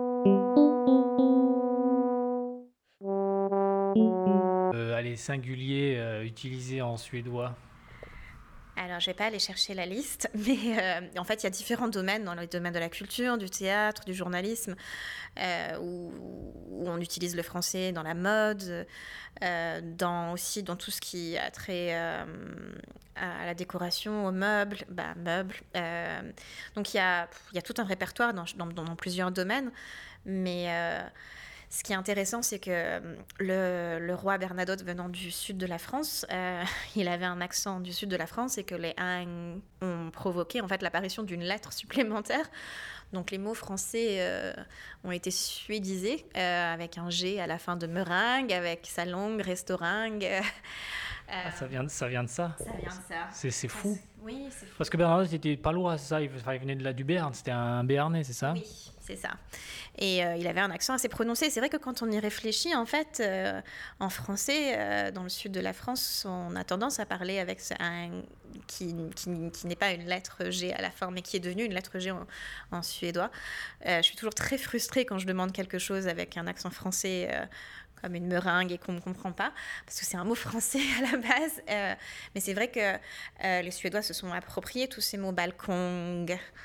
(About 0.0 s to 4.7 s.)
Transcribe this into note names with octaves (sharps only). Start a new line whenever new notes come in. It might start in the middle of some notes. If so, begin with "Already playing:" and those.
Already playing: B3
G3
D4
C4
C4
G3
G3
F#3 A3
G3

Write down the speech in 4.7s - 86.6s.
allez, singuliers utilisés en suédois? Alors, je vais pas aller chercher la liste, mais euh, en fait, il y a différents domaines dans le domaine de la culture, du théâtre, du journalisme, euh, où, on utilise le français dans la mode, euh, dans aussi dans tout ce qui a trait à la décoration, aux meubles, bah, meubles. donc, il y a, tout un répertoire dans, dans plusieurs domaines, mais Ce qui est intéressant, c'est que euh, le, roi Bernadotte venant du sud de la France, euh, il avait un accent du sud de la France et que les Hang ont provoqué en fait l'apparition d'une lettre supplémentaire. Donc les mots français euh, ont été suédisés avec un G à la fin de meringue, avec sa langue restaurangue. Ah, ça, vient, ça vient de ça Ça vient de ça. C'est fou. Oui, c'est fou. Parce que Bernadotte était pas à ça, il, venait de la du Béarn, c'était un Béarnais, c'est ça? Oui, c'est ça. Et euh, il avait un accent assez prononcé. C'est vrai que quand on y réfléchit, en fait, euh, en français, euh, dans le sud de la France, on a tendance à parler avec un qui, qui, n'est pas une lettre G à la fin, mais qui est devenue une lettre G en, suédois. je suis toujours très frustrée quand je demande quelque chose avec un accent français comme une meringue et qu'on ne comprend pas, parce que c'est un mot français à la base. mais c'est vrai que les Suédois se sont appropriés tous ces mots balkong.